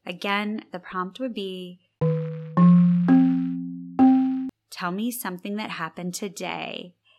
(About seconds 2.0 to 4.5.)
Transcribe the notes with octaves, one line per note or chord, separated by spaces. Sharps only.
D#3
F3
C4
C4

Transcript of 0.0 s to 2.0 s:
Again, the prompt would be